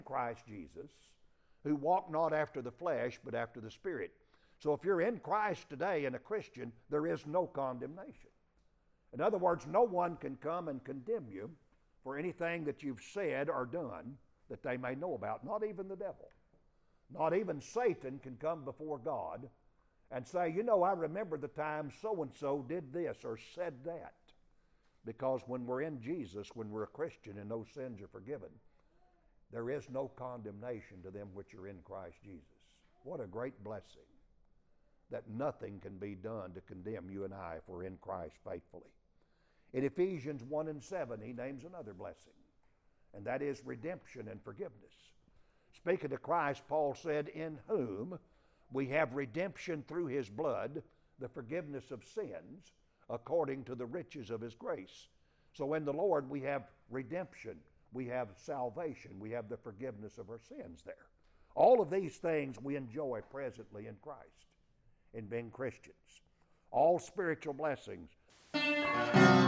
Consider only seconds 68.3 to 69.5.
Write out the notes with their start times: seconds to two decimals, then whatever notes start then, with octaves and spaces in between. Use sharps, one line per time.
68.54 D4
68.82 C#6 G#6
68.94 A#2
69.14 G2 C3 F3 F#4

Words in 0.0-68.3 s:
Christ Jesus who walk not after the flesh, but after the Spirit. So if you're in Christ today and a Christian, there is no condemnation. In other words, no one can come and condemn you for anything that you've said or done that they may know about, not even the devil. Not even Satan can come before God and say, You know, I remember the time so and so did this or said that. Because when we're in Jesus, when we're a Christian and those sins are forgiven, there is no condemnation to them which are in Christ Jesus. What a great blessing that nothing can be done to condemn you and I if we're in Christ faithfully. In Ephesians 1 and 7, he names another blessing, and that is redemption and forgiveness. Speaking of Christ, Paul said, In whom we have redemption through his blood, the forgiveness of sins, according to the riches of his grace. So in the Lord, we have redemption, we have salvation, we have the forgiveness of our sins there. All of these things we enjoy presently in Christ in being Christians. All spiritual blessings,